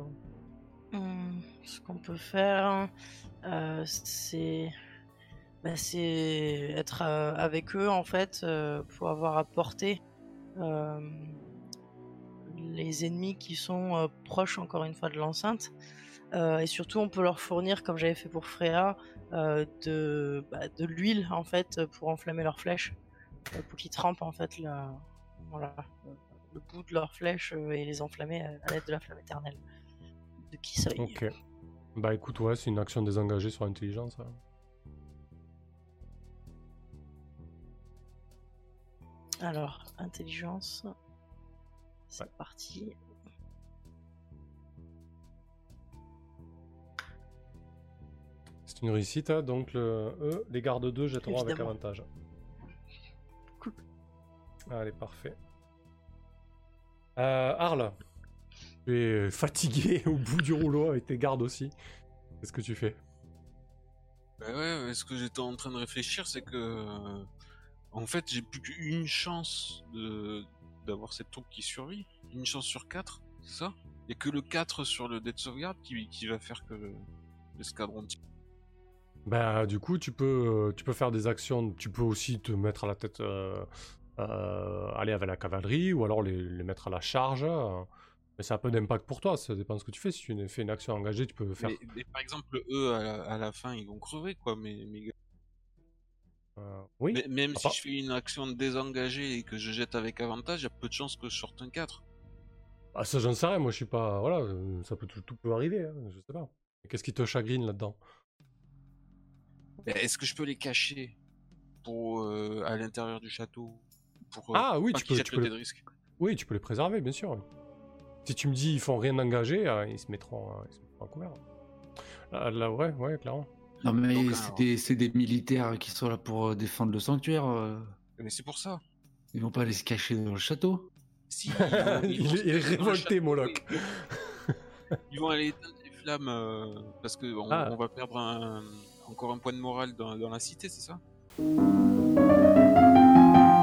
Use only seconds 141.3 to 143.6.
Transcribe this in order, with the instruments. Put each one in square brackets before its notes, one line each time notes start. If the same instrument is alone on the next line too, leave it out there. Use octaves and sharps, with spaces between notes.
[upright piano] D#3
G2
B3
D#3
G2 C#5
D5
G2
D#5
C#3 E5
F2 F5
F2 G5
F3 G#5
F3 G5